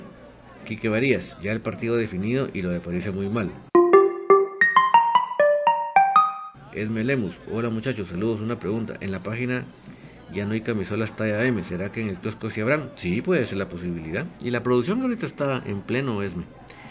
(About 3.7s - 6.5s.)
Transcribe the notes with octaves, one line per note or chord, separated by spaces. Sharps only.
F4
G4
G4
A#6
C6
A#5
B5
D5
A#5
G5
D#6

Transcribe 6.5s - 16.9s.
Edme Lemus, hola muchachos, saludos, una pregunta. En la página ya no hay camisolas talla M, ¿será que en el kiosco sí habrán? Sí, puede ser la posibilidad. Y la producción ahorita está en pleno Esme.